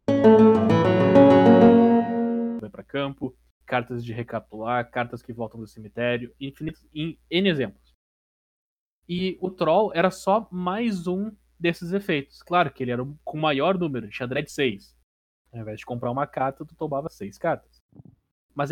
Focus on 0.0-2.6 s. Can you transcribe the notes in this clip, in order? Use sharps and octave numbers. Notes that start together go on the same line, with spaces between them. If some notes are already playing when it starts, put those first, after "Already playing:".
C#4
A3
A3
G2
E3
F#3
C#3
C#4
F#3
A#3
A#3